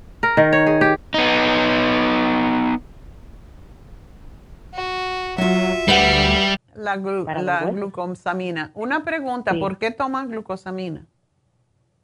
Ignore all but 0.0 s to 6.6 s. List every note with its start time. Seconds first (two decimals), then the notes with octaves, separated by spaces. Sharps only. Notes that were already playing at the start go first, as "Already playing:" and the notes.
0.23 A#4
0.37 D#3
0.53 C#5
0.66 G#4
0.81 G4
1.14 B3 D#4
4.74 F#4
5.38 F#3 F4 F#4 E5
5.88 D2 G3 G4 B4 F#5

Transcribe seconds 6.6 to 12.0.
La, glucosamina. Una pregunta, ¿por qué tomas glucosamina?